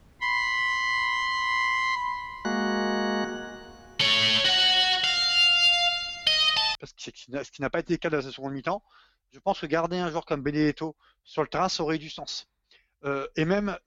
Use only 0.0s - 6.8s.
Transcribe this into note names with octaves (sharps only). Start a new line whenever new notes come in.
B5 C6
G#3 A#3 F#4 F#6
A3 C#5
F#4 F#5
F5
D#5
A5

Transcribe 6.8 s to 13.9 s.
parce que c'est ce qui n'a pas été le cas de la seconde mi-temps, je pense que garder un joueur comme Benedetto sur le terrain, ça aurait eu du sens. Euh, et même